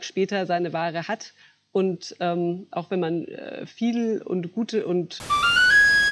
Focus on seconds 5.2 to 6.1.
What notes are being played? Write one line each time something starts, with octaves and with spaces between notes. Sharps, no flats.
D6
F6
F#6
G#6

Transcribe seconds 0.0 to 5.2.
später seine Ware hat. Und ähm, auch wenn man äh, viel und gute und